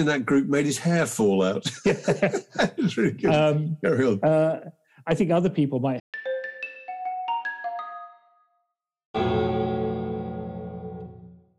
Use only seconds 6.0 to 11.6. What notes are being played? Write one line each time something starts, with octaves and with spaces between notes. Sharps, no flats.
A6
C5
A6
E7
F#5
F#5
A#5
G#6
F5
D#6
B1 F2 A2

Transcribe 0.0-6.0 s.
that group made his hair fall out. it's really good. um. Uh, I think other people might